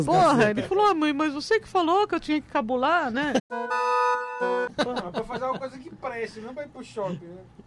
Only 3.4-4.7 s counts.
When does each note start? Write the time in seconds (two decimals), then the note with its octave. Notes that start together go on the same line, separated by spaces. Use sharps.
3.51 A#3 B4
3.70 B4 A5 D#6
4.41 F#3 B3 B4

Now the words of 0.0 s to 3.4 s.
Porra, ele falou, ah, mãe, mas você que falou que eu tinha que cabular, né?